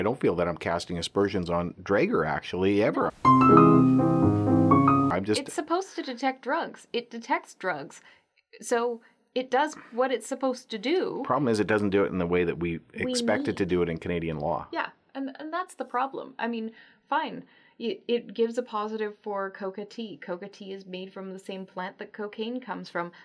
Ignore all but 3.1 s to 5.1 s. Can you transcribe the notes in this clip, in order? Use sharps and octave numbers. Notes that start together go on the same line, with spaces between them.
C3 C6
E6
E3 G#3
D#6
C3
E3 C4
G#2
E3 C4
C#3 C#6
D#6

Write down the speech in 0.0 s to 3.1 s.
I don't feel that I'm casting aspersions on Draeger actually ever.